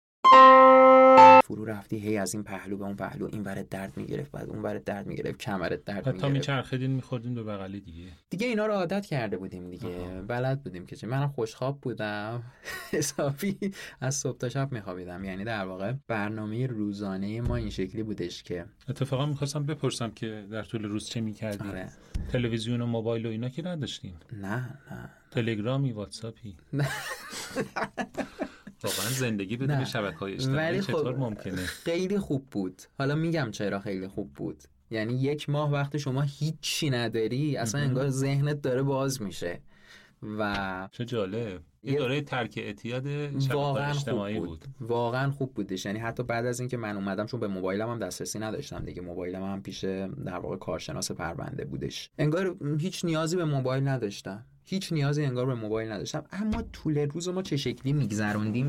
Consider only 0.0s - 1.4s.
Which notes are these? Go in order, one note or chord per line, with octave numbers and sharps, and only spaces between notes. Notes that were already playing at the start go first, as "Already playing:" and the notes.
C6
C4 A#5
A5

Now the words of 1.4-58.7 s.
فرو رفتی هی از این پهلو به اون پهلو این ورد درد می‌گرفت بعد اون ورد درد می‌گرفت کمرت درد تا می‌گرفت. میچرخیدین میخوردین به بغلی دیگه. دیگه اینا رو عادت کرده بودیم دیگه. بلد بودیم که چه. منم خوشخواب بودم. حسابی از صبح تا شب میخوابیدم. یعنی در واقع برنامه روزانه ما این شکلی بودش که اتفاقا می‌خواستم بپرسم که در طول روز چه می‌کردین آره. تلویزیون و موبایل و اینا که نداشتین؟ نه نه تلگرامی واتساپی؟ واقعا زندگی بدون نه. شبکه های اجتماعی ولی خب چطور ممکنه؟ خیلی خوب بود. حالا میگم چرا خیلی خوب بود. یعنی یک ماه وقت شما هیچی نداری اصلا انگار ذهنت داره باز میشه. و چه جالب. یه- دوره ترک اعتیاد واقعا خوب اجتماعی بود. بود. واقعا خوب بودش. یعنی حتی بعد از اینکه من اومدم چون به موبایلم هم دسترسی نداشتم دیگه. موبایلم هم پیش در واقع کارشناس پرونده بودش. انگار هیچ نیازی به موبایل نداشتم. هیچ نیازی انگار به موبایل نداشتم. اما طول روز ما چه شکلی میگذروندیم؟